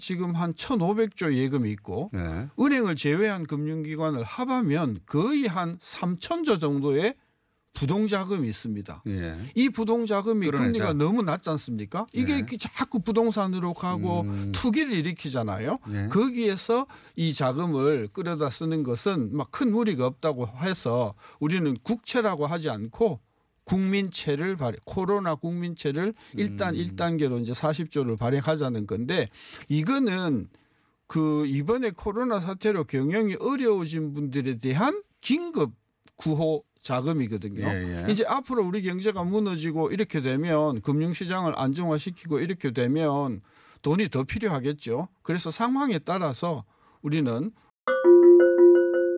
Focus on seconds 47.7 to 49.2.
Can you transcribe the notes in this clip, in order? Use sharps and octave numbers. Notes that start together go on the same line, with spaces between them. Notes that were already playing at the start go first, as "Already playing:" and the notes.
C5 D6
F4
F4
C5
F4
C5
C5